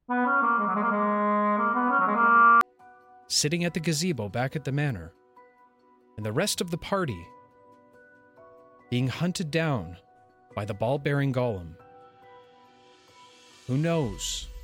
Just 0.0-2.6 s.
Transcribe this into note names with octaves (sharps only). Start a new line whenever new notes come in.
B3
C#4
A#3
G#3
F#3
G#3
A#3
G#3
A#3
B3
C#4
F#3
G#3
A#3